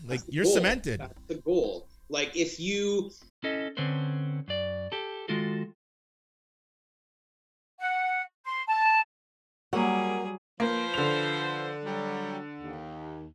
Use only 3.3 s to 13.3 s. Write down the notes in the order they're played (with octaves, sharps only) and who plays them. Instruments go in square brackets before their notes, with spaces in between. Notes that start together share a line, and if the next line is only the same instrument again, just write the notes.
[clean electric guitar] C#4 E4 A4 D#5
D3 C4 C#4 B4 C5
F#2 D5
G4 A4
D#3 G#3 F4 F#4 A4
[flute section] F#5
C6
A5
[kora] F#3 [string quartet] G3 G#4 [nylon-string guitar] A#3 A#4 F#5
[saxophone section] F3 B4 C5 [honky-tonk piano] A#3
[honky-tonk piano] D3 F7
[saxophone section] F#3 G3
D#2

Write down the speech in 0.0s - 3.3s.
Like That's the you're goal. cemented. That's the goal. Like if you